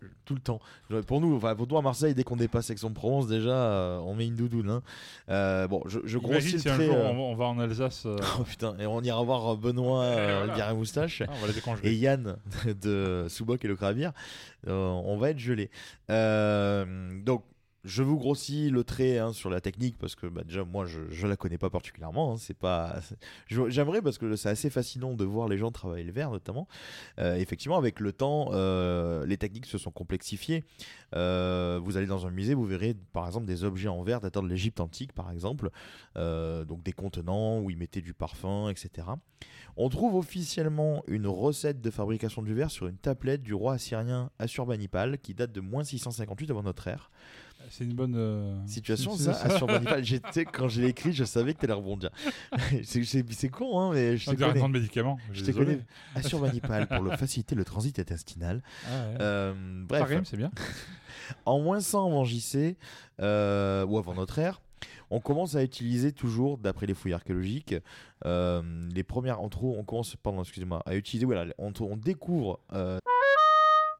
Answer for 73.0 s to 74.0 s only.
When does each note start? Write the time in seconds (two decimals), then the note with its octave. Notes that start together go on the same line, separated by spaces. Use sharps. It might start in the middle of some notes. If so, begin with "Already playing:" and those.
73.07 B4
73.22 C#5
73.36 D#5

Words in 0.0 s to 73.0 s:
je- tout le temps. Pour nous, enfin, pour toi à Marseille, dès qu'on dépasse Aix-en-Provence, déjà, euh, on met une doudoune. Hein. Euh, bon, je, je grossis si un jour euh, on, va- en Alsace. euh, Oh putain, et on ira voir Benoît euh, voilà. Et Moustache ah, on va les décongeler. et Yann de Soubok et le Cravir. Euh, on va être gelé. Euh, donc, je vous grossis le trait hein, sur la technique parce que bah, déjà moi je, je la connais pas particulièrement. hein, c'est pas. J'aimerais parce que c'est assez fascinant de voir les gens travailler le verre notamment. Euh, effectivement, avec le temps, euh, les techniques se sont complexifiées. Euh, vous allez dans un musée, vous verrez par exemple des objets en verre datant de l'Égypte antique, par exemple, Euh, donc des contenants où ils mettaient du parfum, etc. On trouve officiellement une recette de fabrication du verre sur une tablette du roi assyrien Assurbanipal qui date de moins 658 avant notre ère. C'est une bonne euh, Situation ça, c'est Assurbanipal. J'étais quand je l'ai écrit, je savais que t'allais rebondir. c'est c'est- c'est con, hein, mais je dirait un de médicament. Je te Désolé. connais. Assurbanipal pour le faciliter le transit intestinal. Ah ouais. Euh, Ça bref, c'est bien. en moins 100 avant JC, euh, ou avant notre ère, on commence à utiliser toujours, d'après les fouilles archéologiques, euh, les premières, on trouve, on commence, pardon, excusez-moi, à utiliser, voilà, on, on découvre euh,